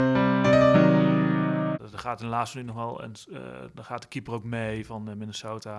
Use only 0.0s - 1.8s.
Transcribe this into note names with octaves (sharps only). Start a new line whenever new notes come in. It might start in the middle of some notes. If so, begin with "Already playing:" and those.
Already playing: C3 C5
G3
C3 D5
D#5
D5
D#3 F#3